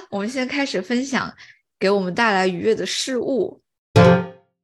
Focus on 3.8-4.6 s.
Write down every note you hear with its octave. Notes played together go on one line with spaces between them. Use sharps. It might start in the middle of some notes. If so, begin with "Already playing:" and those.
D3 F3
C3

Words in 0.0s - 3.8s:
我们先开始分享给我们带来愉悦的事物。